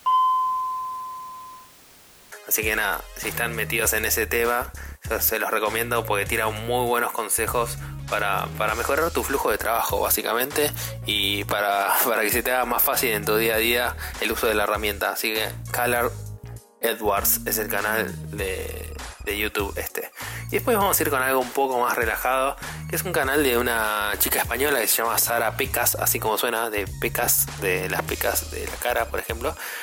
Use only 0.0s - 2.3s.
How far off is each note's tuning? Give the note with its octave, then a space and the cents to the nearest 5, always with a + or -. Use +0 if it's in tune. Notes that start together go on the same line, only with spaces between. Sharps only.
C6 -35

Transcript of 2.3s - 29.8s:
Así que nada, si están metidos en ese tema, se los recomiendo porque tira muy buenos consejos para, mejorar tu flujo de trabajo, básicamente, y para, para que se te haga más fácil en tu día a día el uso de la herramienta. Así que Color Edwards es el canal de, de YouTube este. Y después vamos a ir con algo un poco más relajado, que es un canal de una chica española que se llama Sara Pecas, así como suena, de pecas, de las pecas de la cara, por ejemplo.